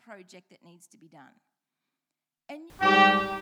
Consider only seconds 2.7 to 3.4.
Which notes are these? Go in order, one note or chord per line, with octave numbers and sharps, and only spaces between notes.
G#2 G3 G4